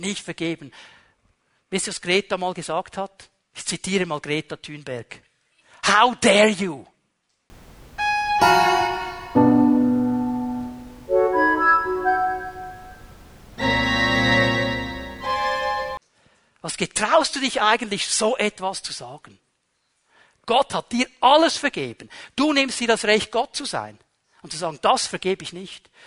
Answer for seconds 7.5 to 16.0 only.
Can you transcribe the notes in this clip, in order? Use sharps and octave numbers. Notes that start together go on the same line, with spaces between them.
G#5
F4 F#4 G#5 A#5 B5
B2 B3 D4
F#4 A4 C#5
D#4 B5 G#6
E6 G#6
F#4
F#5 G6
C2 A#2 C4 C#5 A#5 B6
C5 D5 G#5 C6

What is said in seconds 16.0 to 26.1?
Was getraust du dich eigentlich, so etwas zu sagen? Gott hat dir alles vergeben. Du nimmst dir das Recht, Gott zu sein. Und zu sagen, das vergebe ich nicht.